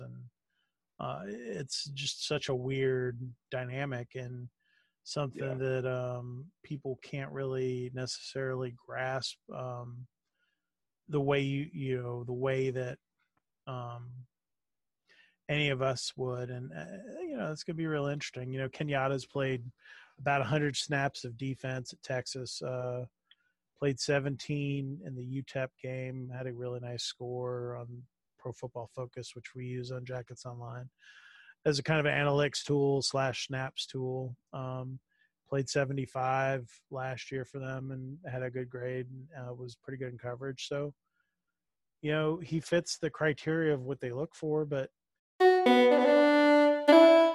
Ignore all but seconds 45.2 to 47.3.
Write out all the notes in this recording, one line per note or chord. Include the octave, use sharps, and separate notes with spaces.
F#4
B3
D4
B3
D4
D4
E4